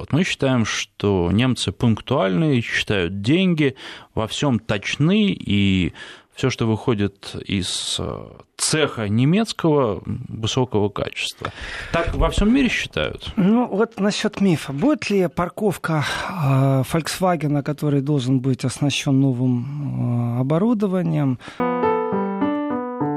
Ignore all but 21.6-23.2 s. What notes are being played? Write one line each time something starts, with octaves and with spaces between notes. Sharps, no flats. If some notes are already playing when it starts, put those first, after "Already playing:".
Already playing: F3 B3
A4
G3
D4
B3
D3